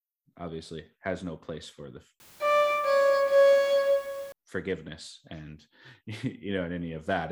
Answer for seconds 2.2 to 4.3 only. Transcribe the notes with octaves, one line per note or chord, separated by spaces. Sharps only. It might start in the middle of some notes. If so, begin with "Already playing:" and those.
D5
C#5
C#5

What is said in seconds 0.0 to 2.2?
obviously has no place for the